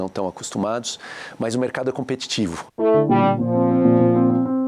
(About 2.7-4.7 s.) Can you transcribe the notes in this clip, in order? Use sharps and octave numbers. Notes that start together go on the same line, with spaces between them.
A3 E4
D3
A#2 G3
A#2
A#2 F3
C4
C4
A#2
A#2
C4
C4
C4